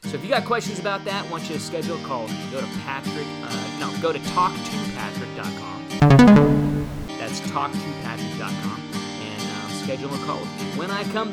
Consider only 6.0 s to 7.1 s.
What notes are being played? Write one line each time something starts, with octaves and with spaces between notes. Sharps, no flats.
D3
C#3
B3
G#3
D3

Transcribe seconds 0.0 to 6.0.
so if you got questions about that want you to schedule a call. Go to patrick uh, no go to talktopatrick.com